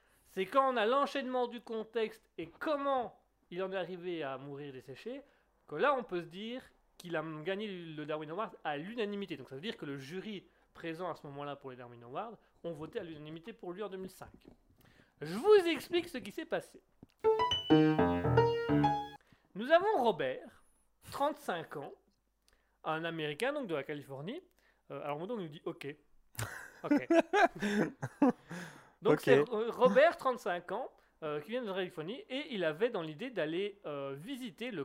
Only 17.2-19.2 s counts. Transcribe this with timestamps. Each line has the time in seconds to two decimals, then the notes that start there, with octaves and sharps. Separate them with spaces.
17.24 A4
17.39 B5
17.51 F#7
17.70 D#3
17.98 F2
18.24 E1
18.37 A#4
18.69 D2
18.84 G#5